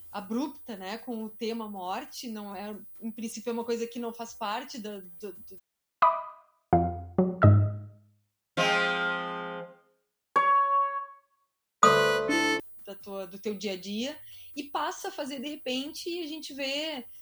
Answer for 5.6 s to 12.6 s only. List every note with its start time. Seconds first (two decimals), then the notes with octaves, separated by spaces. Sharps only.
6.02 D#5 E5 B5 D6 D#6
6.73 F2 F5
7.18 F#3
7.42 G#2 D#5 E6
8.57 F3 G#3 C4
10.36 C#5
11.83 D2 A3 B4 C5 D#6
12.29 D4 E4 A4